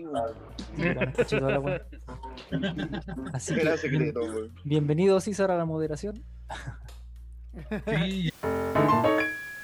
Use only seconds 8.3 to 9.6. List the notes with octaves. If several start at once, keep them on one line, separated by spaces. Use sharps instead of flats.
F1
D3 E3 G#3 A3 D#4 E4
A#2 E4 A5 C6
D#4 A4 C#5
G#6 D7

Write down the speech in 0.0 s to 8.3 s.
weón. Sí. Así que, Era secreto, weón. bienvenido, César, a la moderación. Sí, Y,